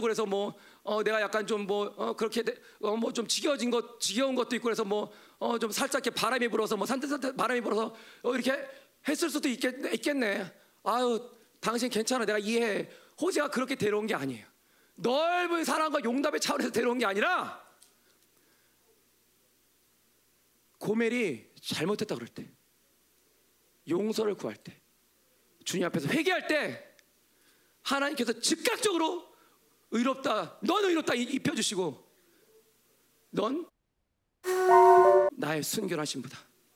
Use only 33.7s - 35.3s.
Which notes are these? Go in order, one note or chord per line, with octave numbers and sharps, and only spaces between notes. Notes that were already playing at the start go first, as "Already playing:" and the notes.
F#4
F5 A#5 C6
D5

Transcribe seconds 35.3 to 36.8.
나의 순결하신 분다